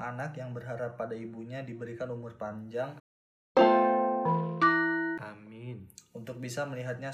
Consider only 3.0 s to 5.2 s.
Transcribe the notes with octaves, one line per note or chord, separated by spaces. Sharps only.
A3 B3 F4 C5 G5
E3
E4 D6 F#6 A#6